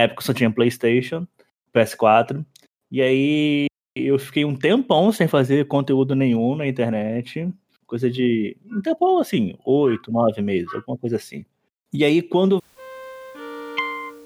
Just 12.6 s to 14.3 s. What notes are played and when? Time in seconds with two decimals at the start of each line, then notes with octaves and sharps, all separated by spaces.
12.76 C5
13.35 D4 A#4
13.78 C6